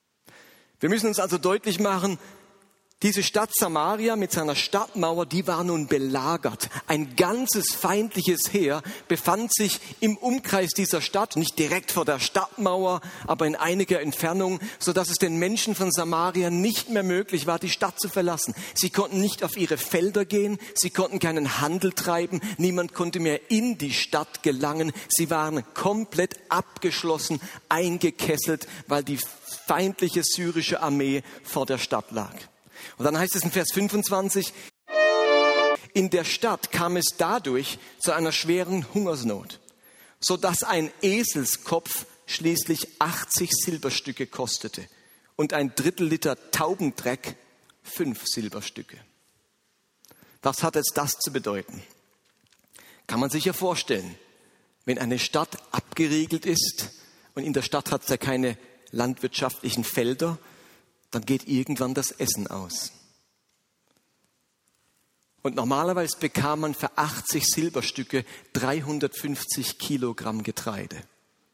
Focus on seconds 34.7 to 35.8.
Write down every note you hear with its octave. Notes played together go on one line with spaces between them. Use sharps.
D4 F4 A4 D#5
D5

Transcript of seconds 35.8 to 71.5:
in der Stadt kam es dadurch zu einer schweren Hungersnot, so dass ein Eselskopf schließlich 80 Silberstücke kostete und ein Drittel Liter Taubendreck fünf Silberstücke. Was hat jetzt das zu bedeuten? Kann man sich ja vorstellen, wenn eine Stadt abgeriegelt ist und in der Stadt hat es ja keine landwirtschaftlichen Felder, dann geht irgendwann das Essen aus. Und normalerweise bekam man für 80 Silberstücke 350 Kilogramm Getreide.